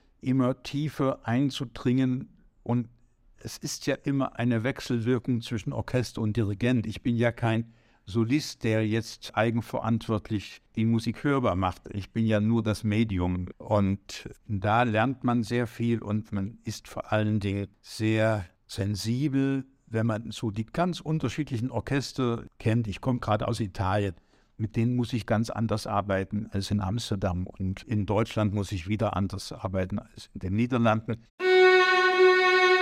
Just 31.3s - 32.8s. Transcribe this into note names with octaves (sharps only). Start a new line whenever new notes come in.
F#4
F#4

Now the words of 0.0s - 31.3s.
immer tiefer einzudringen. Und es ist ja immer eine Wechselwirkung zwischen Orchester und Dirigent. Ich bin ja kein Solist, der jetzt eigenverantwortlich die Musik hörbar macht. Ich bin ja nur das Medium. Und da lernt man sehr viel und man ist vor allen Dingen sehr sensibel, wenn man so die ganz unterschiedlichen Orchester kennt. Ich komme gerade aus Italien mit denen muss ich ganz anders arbeiten als in Amsterdam. Und in Deutschland muss ich wieder anders arbeiten als in den Niederlanden.